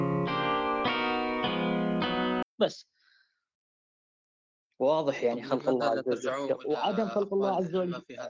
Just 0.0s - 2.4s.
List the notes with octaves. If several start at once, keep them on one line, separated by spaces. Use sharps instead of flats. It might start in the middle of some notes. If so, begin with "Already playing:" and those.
Already playing: C#3 F3
A#3 D4 G4 C5
B3 D#4 F#4 A#4
F3 G#3 B3
F#3 B3 D#4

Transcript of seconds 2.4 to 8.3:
بس. واضح يعني خلق الله عز وجل. وعدم خلق الله عز وجل.